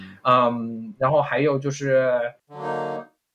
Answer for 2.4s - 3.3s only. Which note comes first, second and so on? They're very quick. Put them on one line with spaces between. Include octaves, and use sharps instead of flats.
D3 F#3 A#3 D#4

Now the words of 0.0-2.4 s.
嗯，然后还有就是